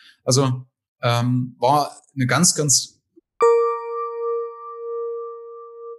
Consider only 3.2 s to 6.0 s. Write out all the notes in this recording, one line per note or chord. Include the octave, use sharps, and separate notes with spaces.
A#4 D6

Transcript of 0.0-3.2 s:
Also ähm, war eine ganz, ganz